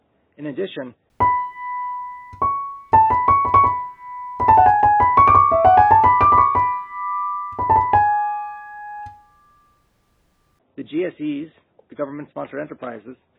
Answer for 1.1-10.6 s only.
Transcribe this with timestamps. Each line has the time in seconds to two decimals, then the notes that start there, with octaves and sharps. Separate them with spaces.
1.20 B5
2.42 C#6
2.93 A5
3.10 B5
3.28 C#6
3.45 B5
3.54 C#6
3.64 B5
4.40 B5
4.48 A5
4.57 F#5
4.66 G#5
4.83 G#5
5.00 B5
5.17 C#6
5.28 D6
5.35 C#6
5.51 E5
5.65 F#5
5.77 G#5
5.91 A5
6.04 B5
6.21 D6
6.32 B5
6.38 C#6
6.55 B5
7.59 B5
7.70 A5
7.76 B5
7.93 G#5